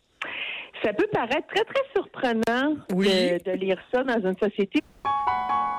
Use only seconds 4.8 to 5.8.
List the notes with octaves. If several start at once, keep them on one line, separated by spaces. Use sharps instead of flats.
G#5 C#6
F#5 B5
G#5 C#6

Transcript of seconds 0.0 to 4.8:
Ça peut paraître très, très surprenant Oui. de, de lire ça dans une société